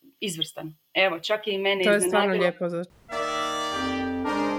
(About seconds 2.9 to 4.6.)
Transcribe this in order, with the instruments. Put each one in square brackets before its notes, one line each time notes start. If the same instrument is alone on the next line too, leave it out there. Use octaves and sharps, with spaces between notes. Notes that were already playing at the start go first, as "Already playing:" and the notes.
[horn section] D#3 A#3 D5 [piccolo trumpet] E5
[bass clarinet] F2 [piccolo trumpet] G4
[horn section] C#3 G#3 C5 [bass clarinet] D4 [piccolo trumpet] A#4